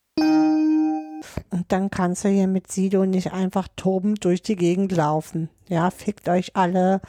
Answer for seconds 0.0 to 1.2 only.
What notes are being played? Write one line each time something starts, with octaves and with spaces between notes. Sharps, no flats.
D#4 G5